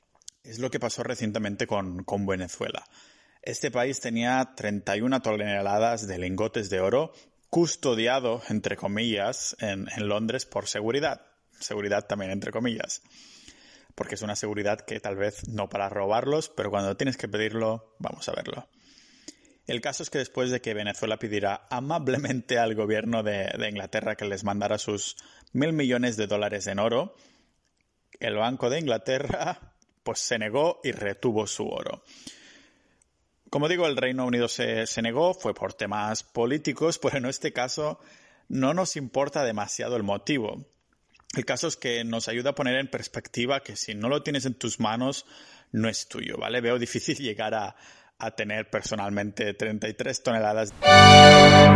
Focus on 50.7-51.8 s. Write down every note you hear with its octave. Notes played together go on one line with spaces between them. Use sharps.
G1 G2 D3 G3 B3 D5 F#5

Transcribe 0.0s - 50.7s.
es lo que pasó recientemente con, Venezuela. Este país tenía 31 toneladas de lingotes de oro custodiado, entre comillas, en, en Londres por seguridad. Seguridad también, entre comillas porque es una seguridad que tal vez no para robarlos, pero cuando tienes que pedirlo, vamos a verlo. El caso es que después de que Venezuela pidiera amablemente al gobierno de, Inglaterra que les mandara sus mil millones de dólares en oro, el Banco de Inglaterra pues se negó y retuvo su oro. Como digo, el Reino Unido se, se, negó, fue por temas políticos, pero en este caso no nos importa demasiado el motivo. El caso es que nos ayuda a poner en perspectiva que si no lo tienes en tus manos, no es tuyo, ¿vale? Veo difícil llegar a, a tener personalmente 33 toneladas